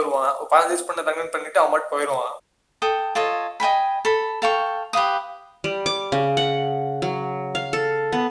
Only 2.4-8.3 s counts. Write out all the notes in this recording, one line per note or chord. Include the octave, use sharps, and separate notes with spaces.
A4 G5 D#6
F4 A4 C#5 D#5
D#5 G5 G#5 B5
A4 B5
A4 F5 G5 C#6
G4 B4 F5 D#6
G3
D6
C#3
F#5
F#3
F5
A4
B3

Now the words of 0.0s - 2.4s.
வருவான். பதினஞ்சு வயசு பண்ண தங்கன் பண்ணிட்டு அவன் மட்டும் போயிடுவான்.